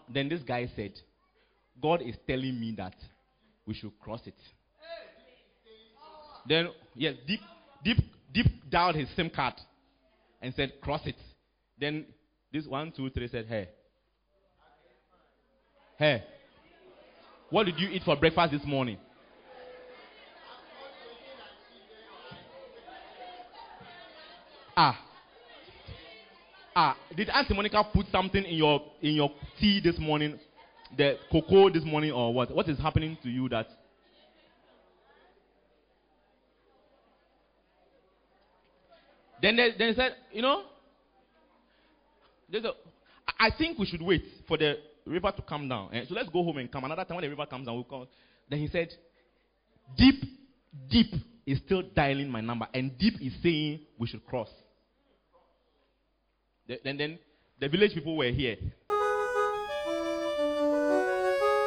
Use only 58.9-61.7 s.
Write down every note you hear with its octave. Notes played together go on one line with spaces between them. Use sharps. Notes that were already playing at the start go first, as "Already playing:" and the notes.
Already playing: G#4
B4
B4
G#4
G#5
D5
E4
D5
D5
D4
D4
B4
F#4
C#5
C#5
G#4